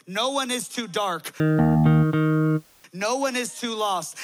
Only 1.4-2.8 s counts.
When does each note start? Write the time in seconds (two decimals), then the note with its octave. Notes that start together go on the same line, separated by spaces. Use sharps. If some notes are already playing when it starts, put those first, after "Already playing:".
Already playing: D#3
1.59 D#2
1.86 D#3
2.13 D#3